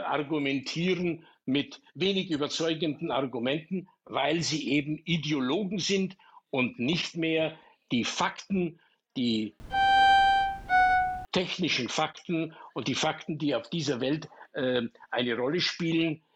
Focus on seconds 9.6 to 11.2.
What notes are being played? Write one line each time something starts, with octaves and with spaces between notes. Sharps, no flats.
G5
F#5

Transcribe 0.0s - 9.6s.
argumentieren mit wenig überzeugenden Argumenten, weil sie eben Ideologen sind und nicht mehr die Fakten, die